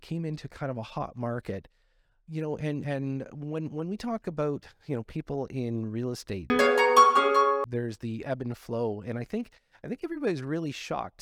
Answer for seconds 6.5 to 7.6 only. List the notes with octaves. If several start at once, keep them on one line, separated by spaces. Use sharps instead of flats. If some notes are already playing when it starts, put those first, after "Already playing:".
Already playing: B3 G#4
C#5 F5
A#5 C#6
C#6 F6
C#4 G#4 C#6 F6
C#6 F6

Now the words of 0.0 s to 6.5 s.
came into kind of a hot market, you know, and and when when we talk about, you know, people in real estate,